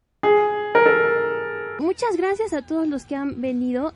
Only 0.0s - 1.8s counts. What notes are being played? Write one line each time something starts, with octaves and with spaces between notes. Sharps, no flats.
G#4
A#4
A4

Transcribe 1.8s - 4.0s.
muchas gracias a todos los que han venido,